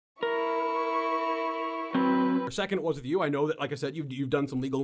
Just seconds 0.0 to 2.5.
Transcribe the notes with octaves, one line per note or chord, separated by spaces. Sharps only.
E4 A#4 C#6
F#3 C4 B4